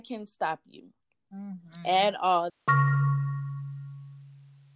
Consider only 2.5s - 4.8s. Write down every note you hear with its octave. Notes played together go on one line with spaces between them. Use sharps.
C#3 C#6 F6 A#6